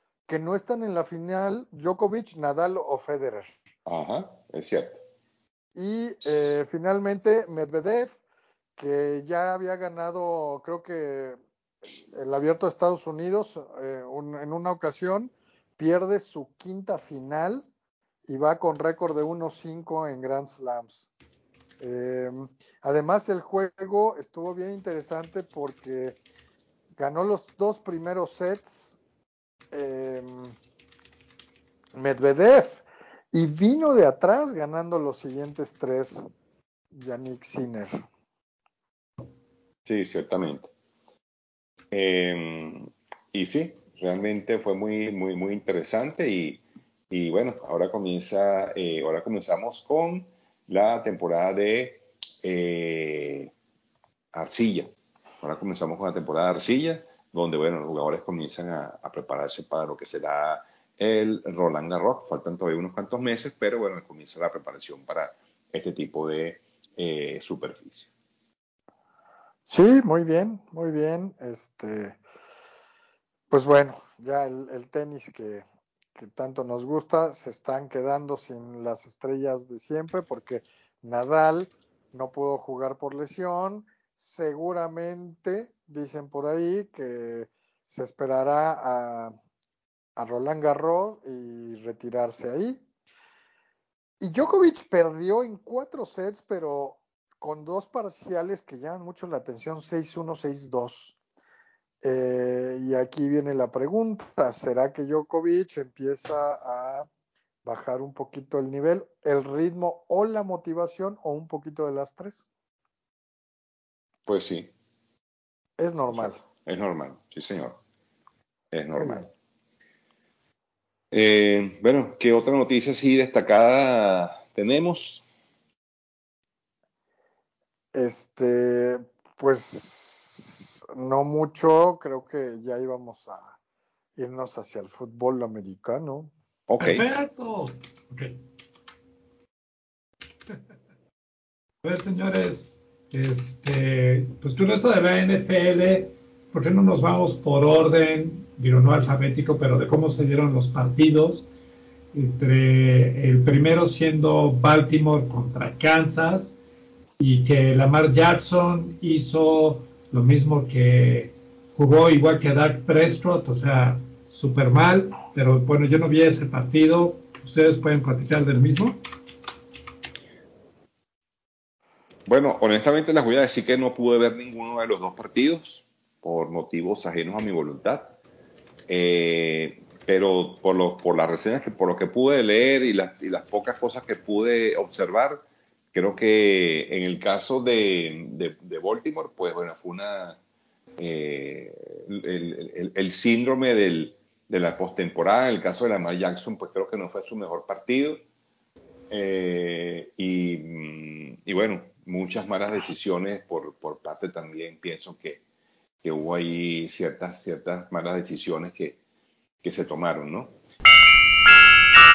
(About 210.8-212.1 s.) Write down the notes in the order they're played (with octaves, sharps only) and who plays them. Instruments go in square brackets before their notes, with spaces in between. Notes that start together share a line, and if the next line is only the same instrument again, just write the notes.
[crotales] E6 C7 C#7 F7 F#7
E6 D7
F6 G#6 C7 E7
D6 E6 F#6 A#6 E7 F7